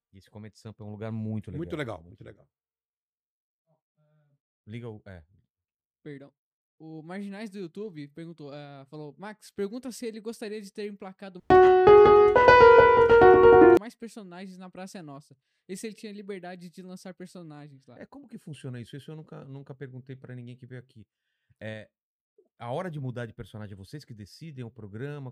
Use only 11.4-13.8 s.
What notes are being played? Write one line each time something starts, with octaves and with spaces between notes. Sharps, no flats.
F#4
G#4
G#4
B4
B4
A#4
B4
A#4
A#4
F#4
F#4
A#4
F#4
F4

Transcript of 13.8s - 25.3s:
mais personagens na Praça é Nossa. E se ele tinha liberdade de lançar personagens lá. É, como que funciona isso? Isso eu nunca, nunca perguntei pra ninguém que veio aqui. É, a hora de mudar de personagem é vocês que decidem o programa?